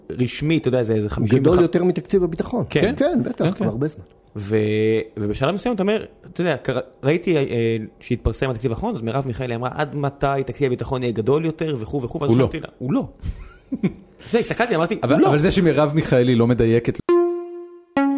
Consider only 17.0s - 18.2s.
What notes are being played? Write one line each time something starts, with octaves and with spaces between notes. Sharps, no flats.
F4
C#4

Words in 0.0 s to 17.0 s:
רשמי, אתה יודע, זה איזה הוא 50... גדול יותר מתקציב הביטחון. כן. כן, כן, בטח, כן. כבר הרבה זמן. ו... ובשלב מסוים אתה אומר, אתה יודע, ראיתי אה, שהתפרסם התקציב האחרון, אז מרב מיכאלי אמרה, עד מתי תקציב הביטחון יהיה גדול יותר וכו' וכו', ואז הוא לא. לה, הוא לא. זה, הסתכלתי, אמרתי, הוא לא. אבל זה שמרב מיכאלי לא מדייקת,